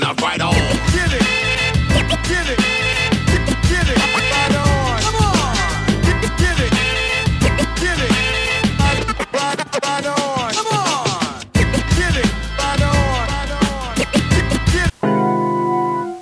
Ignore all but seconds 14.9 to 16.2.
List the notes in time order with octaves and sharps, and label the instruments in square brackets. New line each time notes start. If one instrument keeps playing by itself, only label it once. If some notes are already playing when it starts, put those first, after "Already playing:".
[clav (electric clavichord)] C3 D#3 [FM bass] G#3 [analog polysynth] F4 F#5 [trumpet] B5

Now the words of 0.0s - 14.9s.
I write on. Get it, get it,